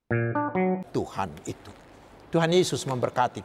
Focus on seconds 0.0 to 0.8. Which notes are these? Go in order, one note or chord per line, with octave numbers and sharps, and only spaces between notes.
A#2
D4
F#3